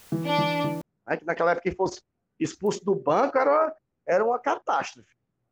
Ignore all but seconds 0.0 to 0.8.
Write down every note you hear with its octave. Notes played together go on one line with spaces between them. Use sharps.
E3
D4
E3
E3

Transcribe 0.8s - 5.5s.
Né? Que naquela época que fosse expulso do banco era, era uma catástrofe.